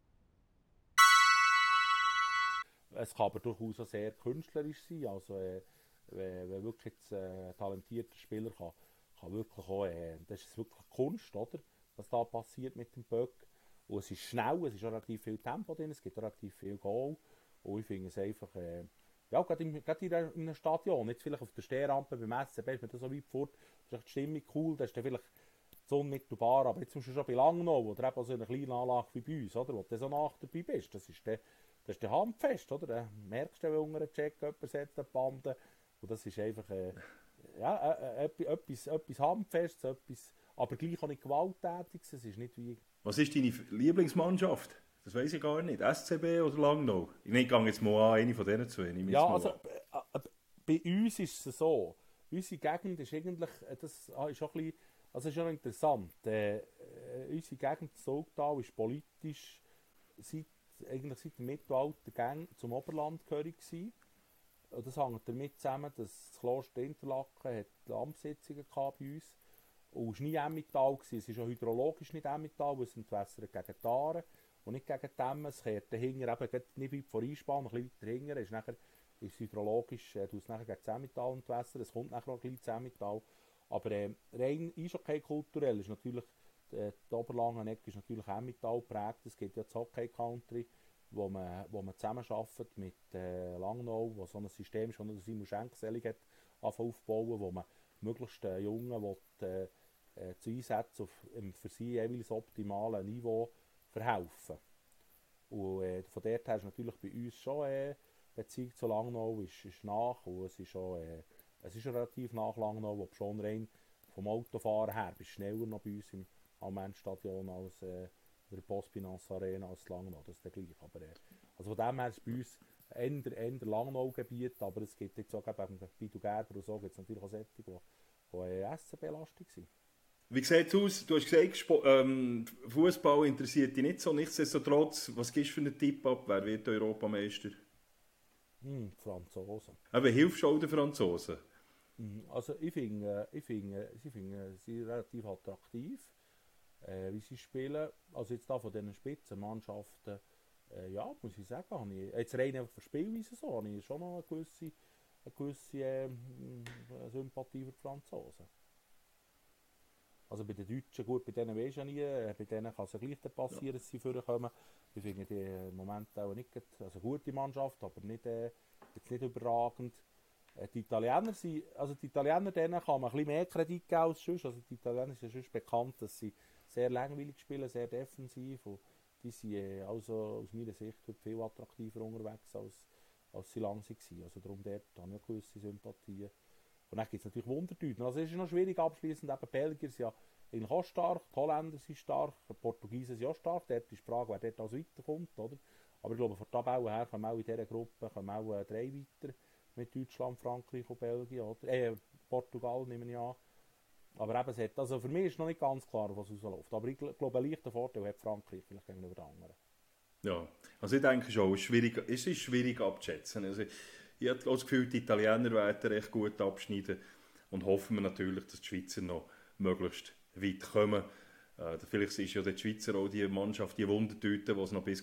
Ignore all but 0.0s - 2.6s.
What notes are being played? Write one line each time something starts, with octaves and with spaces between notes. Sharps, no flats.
C#6 E6 F#6 B6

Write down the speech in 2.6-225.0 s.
Es kann aber durchaus auch sehr künstlerisch sein. Also, äh, wenn, wenn wirklich jetzt, äh, ein talentierter Spieler kann, kann wirklich auch, äh, das ist wirklich Kunst, oder? Was da passiert mit dem Böck. Und es ist schnell, es ist relativ viel Tempo drin, es gibt relativ viel Goal. Und ich finde es einfach, äh, ja, gerade, in, einem Stadion, jetzt vielleicht auf der Stehrampe beim SCB, ist da so weit fort, ist die Stimmung cool, da ist dann vielleicht so unmittelbar, aber jetzt musst du schon bei Langnau, du eben so eine kleine Anlage wie bei uns, oder, wo du so nach dabei bist, das ist der, das ist Handfest, oder? Da merkst du, wenn unter einem Check jemand setzt eine Bande und das ist einfach äh, ja, äh, äh, etwas, etwas Handfestes, etwas, aber gleich auch nicht gewalttätiges, es ist nicht wie... Was ist deine Lieblingsmannschaft? Das weiß ich gar nicht. SCB oder Langnau? Ich gehe jetzt mal an, eine von denen zwei. Ja, also äh, äh, bei uns ist es so, unsere Gegend ist eigentlich, äh, das ist auch ein bisschen also es ist schon interessant. Äh, äh, unsere Gegend Sogtal ist politisch seit, eigentlich seit dem Mittelalter Gang zum Oberland gehörig gewesen. Und das hängt damit zusammen, dass das Kloster Interlaken hat Amtssitzungen bei uns und es war nie Emmental. Es ist auch hydrologisch nicht Emmental, weil es entwässert gegen die Aare und nicht gegen die Emmen. Es kehrt dahinter, eben nicht weit vor Einspann, ein bisschen weiter hinten, ist nachher ist hydrologisch, äh, es nachher gegen das Emmental entwässern. Es kommt nachher gleich das Emmental. Aber äh, rein Eishockey kulturell ist natürlich, äh, die Oberlangenegg ist natürlich auch Metall geprägt. Es gibt ja das Hockey Country, wo man, wo man zusammenarbeitet mit äh, Langnau, wo so ein System schon der Simon Schenkselig hat aufbauen, wo man möglichst äh, Jungen will, äh, äh, zu Einsätzen auf ähm, für sie jeweils optimalen Niveau verhelfen. Und äh, von dort her ist natürlich bei uns schon äh, Beziehung zu Langnau ist, ist nach und es ist schon äh, es ist relativ nachlang noch, wo schon rein vom Autofahren her bist schneller noch bei uns im Almenstadion als äh, der Postfinance Arena als Langnau, das ist der gleich. Aber, äh, also von dem her ist bei uns eher, eher Langnau-Gebiet, aber es gibt jetzt auch bei Bidu Gerber und so gibt es natürlich auch solche, die, die äh, SCB-lastig sind. Wie sieht es aus? Du hast gesagt, ähm, Fußball interessiert dich nicht so. Nichtsdestotrotz, was gibst du für einen Tipp ab? Wer wird Europameister? Hm, Franzosen. Aber hilfst du auch den Franzosen? Hm, also ich finde, ich finde, sie finden sie relativ attraktiv, äh, wie sie spielen. Also jetzt da von diesen Spitzenmannschaften, äh, ja, muss ich sagen, habe ich, jetzt rein einfach für Spielweise so, habe ich schon noch eine gewisse, eine gewisse äh, Sympathie für die Franzosen. Also bei den Deutschen, gut, bei denen weisst du nie, äh, bei denen kann es ja gleich passieren, ja. dass sie vorkommen. Ich finde die im Moment auch nicht, also gute Mannschaft, aber nicht, äh, jetzt nicht überragend. Äh, die Italiener sind, also die Italiener, denen kann man ein bisschen mehr Kredit geben als sonst. Also die Italiener sind sonst bekannt, dass sie sehr langweilig spielen, sehr defensiv. Und die sind äh, also aus meiner Sicht viel attraktiver unterwegs, als, als sie lang waren. Also darum dort habe ich gewisse Sympathien. Und dann gibt es natürlich Wundertüten. Also es ist noch schwierig abschließend. Eben Belgier sind ja eigentlich auch stark, die Holländer sind stark, die Portugiesen sind auch stark. Dort ist die Frage, wer dort also weiterkommt. Oder? Aber ich glaube, von der Tabelle her kommen auch in dieser Gruppe auch äh, drei weiter. Mit Deutschland, Frankreich und Belgien. Oder? Äh, Portugal nehme ich an. Aber eben, hat, also für mich ist noch nicht ganz klar, was rausläuft. Aber ich glaube, einen leichten Vorteil hat Frankreich vielleicht gegenüber den anderen. Ja, also ich denke schon, es ist schwierig, es ist schwierig abzuschätzen. Also ich habe das Gefühl, die Italiener werden recht gut abschneiden und hoffen wir natürlich, dass die Schweizer noch möglichst weit kommen. Äh, vielleicht ist ja die Schweizer auch die Mannschaft, die Wundertüte, die es noch bis